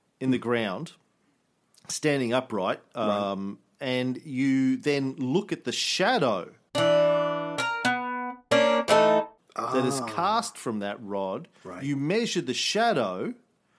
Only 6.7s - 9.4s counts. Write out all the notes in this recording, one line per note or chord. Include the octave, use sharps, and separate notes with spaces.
E3 D4
A#4 A#5
B3
A#3 C#4 D4 A#4
E3 A3 D#4 A4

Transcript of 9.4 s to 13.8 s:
that is cast from that rod. Right. You measure the shadow,